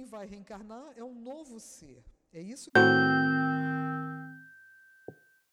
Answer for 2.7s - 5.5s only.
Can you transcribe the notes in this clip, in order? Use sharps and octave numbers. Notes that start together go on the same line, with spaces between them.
A2 D#3 C4 F#4 C5 G6